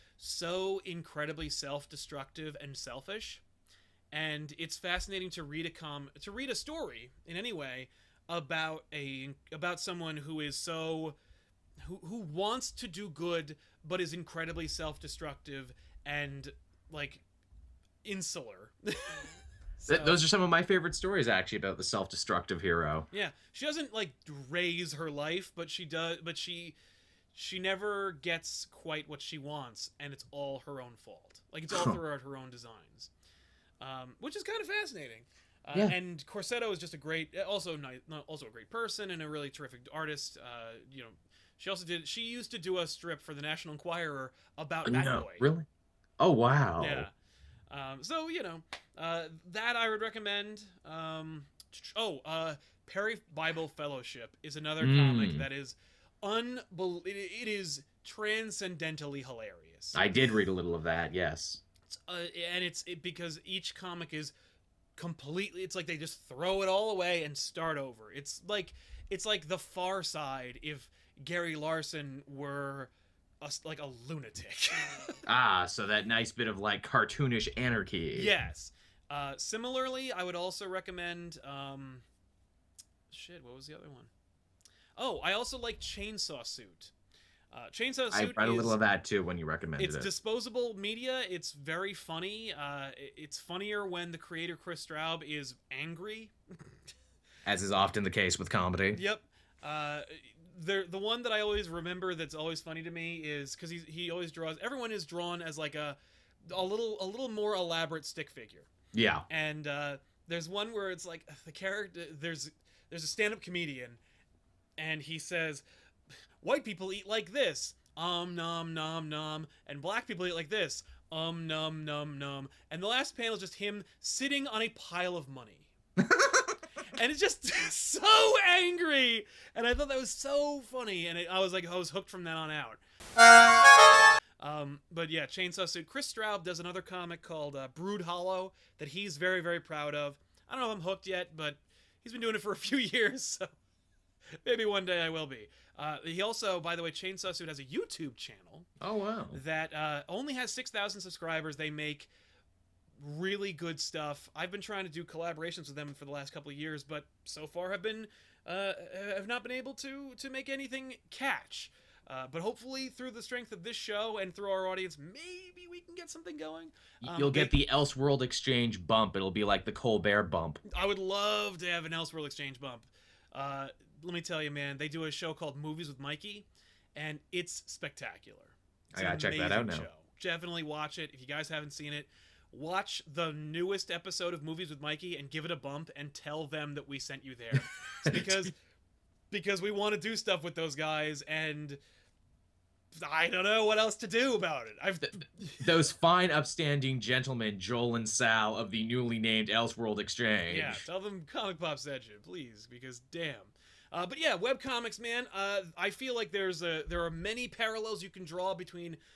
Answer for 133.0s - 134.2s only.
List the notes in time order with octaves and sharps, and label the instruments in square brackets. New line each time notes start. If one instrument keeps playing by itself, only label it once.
[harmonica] A#3 F5 F#5
C#6
C#5 G#5
A4 D#5
A5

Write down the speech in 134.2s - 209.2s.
Um, but yeah chainsaw suit. Kris Straub does another comic called uh, Broodhollow that he's very very proud of. I don't know if i'm hooked yet but he's been doing it for a few years so maybe one day i will be uh, he also by the way Chainsawsuit has a youtube channel Oh wow. that uh, only has 6,000 subscribers. They make really good stuff. I've been trying to do collaborations with them for the last couple of years, but so far have been uh, have not been able to to make anything catch. Uh, but hopefully, through the strength of this show and through our audience, maybe we can get something going. Um, You'll get they- the Elseworld Exchange bump. It'll be like the Colbert bump. I would love to have an Elseworld Exchange bump. Uh, let me tell you, man, they do a show called Movies with Mikey, and it's spectacular. It's I gotta check that out now. Show. Definitely watch it. If you guys haven't seen it, watch the newest episode of Movies with Mikey and give it a bump and tell them that we sent you there. Because because we want to do stuff with those guys and I don't know what else to do about it. I've Those fine, upstanding gentlemen, Joel and Sal of the newly named Elseworld Exchange. Yeah, tell them Comic Pop sent you, please, because damn. Uh, but yeah, webcomics, man. Uh, I feel like there's a there are many parallels you can draw between